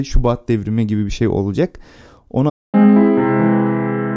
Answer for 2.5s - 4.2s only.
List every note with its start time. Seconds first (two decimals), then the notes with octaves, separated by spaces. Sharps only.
2.74 G#3 C4 G#4
2.96 E4
3.17 C3
3.39 E3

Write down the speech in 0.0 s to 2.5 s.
Şubat devrimi gibi bir şey olacak. Onu